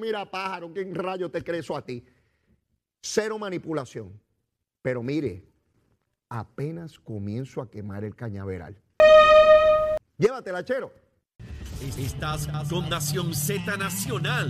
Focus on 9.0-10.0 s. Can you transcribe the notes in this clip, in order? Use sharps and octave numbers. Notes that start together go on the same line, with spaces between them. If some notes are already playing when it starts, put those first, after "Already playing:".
Already playing: D#5